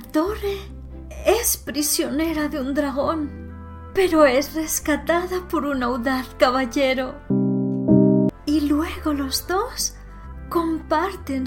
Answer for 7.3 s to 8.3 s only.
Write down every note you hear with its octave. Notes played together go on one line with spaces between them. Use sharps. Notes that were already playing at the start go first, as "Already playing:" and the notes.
Already playing: C3 G3 D#4
C3 G3 D#4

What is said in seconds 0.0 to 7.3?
torre es prisionera de un dragón, pero es rescatada por un audaz caballero